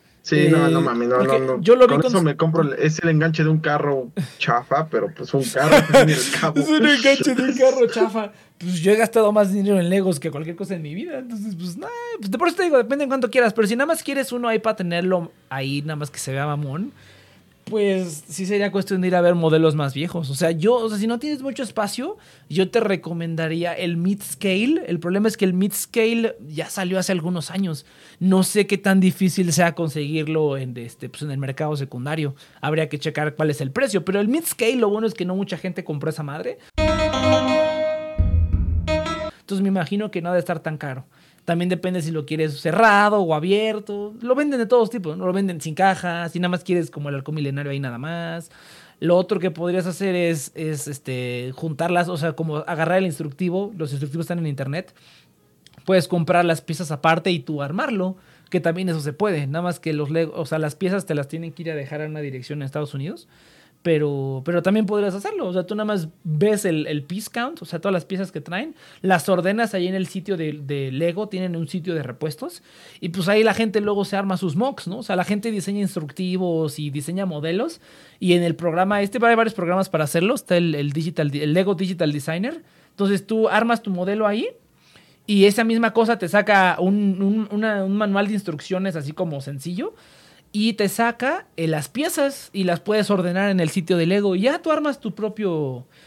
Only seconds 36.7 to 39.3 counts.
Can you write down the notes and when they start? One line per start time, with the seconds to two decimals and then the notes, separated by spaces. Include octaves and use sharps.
36.78 G2 D#4
36.88 E4
36.99 D#4
37.13 C4
37.23 D#4
37.32 C4
37.48 D#4
38.18 E2
38.53 E2
38.88 D#4
39.06 E4